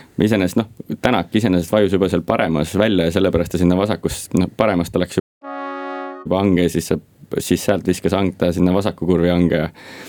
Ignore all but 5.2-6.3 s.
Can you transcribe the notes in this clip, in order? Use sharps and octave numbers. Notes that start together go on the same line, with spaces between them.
C#4 F#4 D#5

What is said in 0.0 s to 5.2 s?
iseenesest noh, Tänak iseenesest vajus juba seal paremas välja ja sellepärast ta sinna vasakust, noh paremast läks